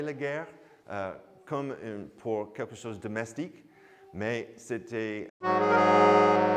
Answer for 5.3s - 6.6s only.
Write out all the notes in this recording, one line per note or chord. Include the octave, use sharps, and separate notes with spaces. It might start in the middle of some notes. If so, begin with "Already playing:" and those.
G#2 F#3 F#4
G#4
A#4
G#4